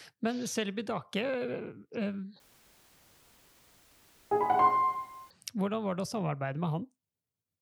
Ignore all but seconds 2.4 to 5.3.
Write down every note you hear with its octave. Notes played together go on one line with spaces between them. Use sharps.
G#4
B5
F#5
C6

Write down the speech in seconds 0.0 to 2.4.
Men Selby Dake, eh,